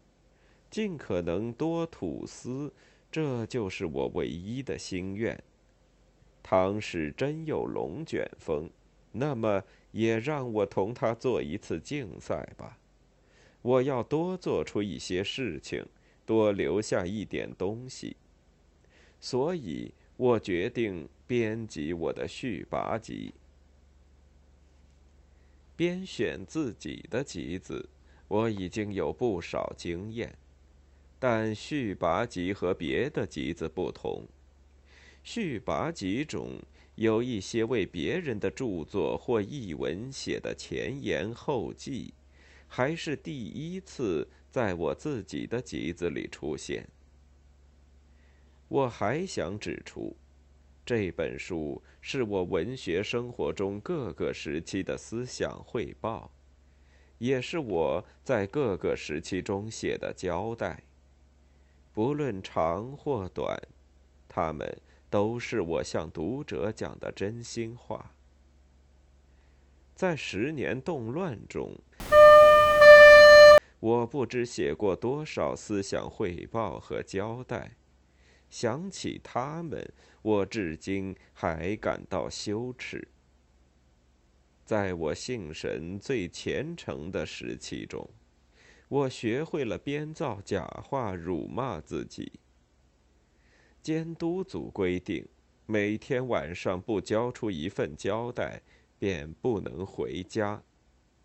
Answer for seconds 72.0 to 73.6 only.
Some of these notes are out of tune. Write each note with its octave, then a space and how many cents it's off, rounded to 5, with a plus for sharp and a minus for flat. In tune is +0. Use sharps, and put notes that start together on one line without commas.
D5 +40
D5 +20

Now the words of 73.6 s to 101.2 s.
我不知写过多少思想汇报和交代，想起他们，我至今还感到羞耻。在我信神最虔诚的时期中，我学会了编造假话，辱骂自己。监督组规定。每天晚上不交出一份交代，便不能回家。